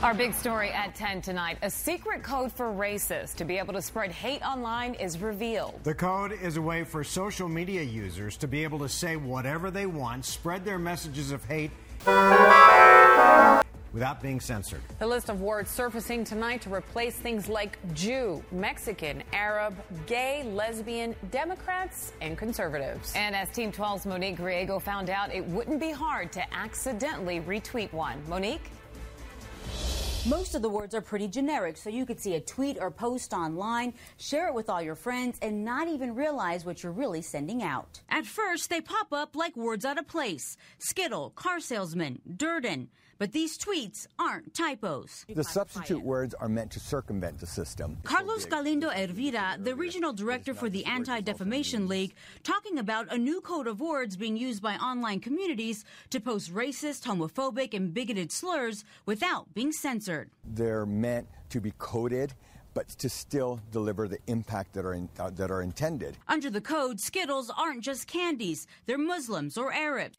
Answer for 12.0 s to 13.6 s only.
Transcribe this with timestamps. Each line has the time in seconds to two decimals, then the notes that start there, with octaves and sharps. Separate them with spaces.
12.07 G3 B4
12.31 G#3 C#5 G5
12.49 C#5 E5 B5 D6
12.67 F#4 A4 B4 C5
13.16 B3 C#4 D#4
13.38 A3 C#4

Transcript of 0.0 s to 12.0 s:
Our big story at 10 tonight a secret code for racists to be able to spread hate online is revealed. The code is a way for social media users to be able to say whatever they want, spread their messages of hate